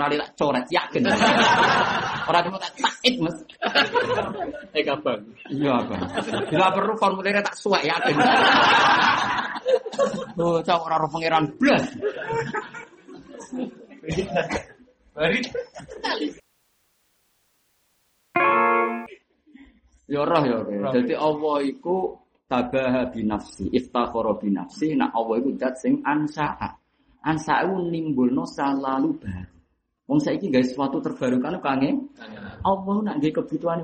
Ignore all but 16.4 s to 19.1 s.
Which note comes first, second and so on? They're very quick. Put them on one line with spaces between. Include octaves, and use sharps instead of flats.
F4 C#5 A4 A#3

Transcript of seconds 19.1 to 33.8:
Ya roh ya. Jadi Allah iku tabaha binafsi, iftakhara binafsi, nak Allah iku zat sing ansa'a. Ansa'a iku nimbulno salalu baru. Wong saiki gawe sesuatu terbarukan kange Allah nak nggih kebutuhan